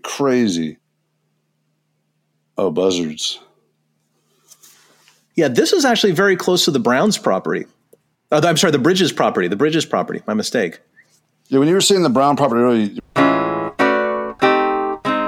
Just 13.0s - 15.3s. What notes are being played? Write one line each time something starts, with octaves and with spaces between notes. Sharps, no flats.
A2 E3 G#3 C#4 F4
A3 C#4 F#4 B4 D5
A3 C4 D#4 G4
G#3 C4 D#4